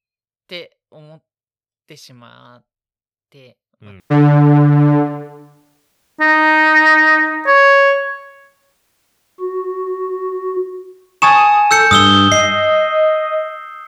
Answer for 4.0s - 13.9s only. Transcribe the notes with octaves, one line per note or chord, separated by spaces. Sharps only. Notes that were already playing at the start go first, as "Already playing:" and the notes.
D3
D#4
C#5
F#4
G#5 A5 C#6 D#6 E7
A4 E6 G6 C#7
G2 D#6 E6 G7
D#5 C7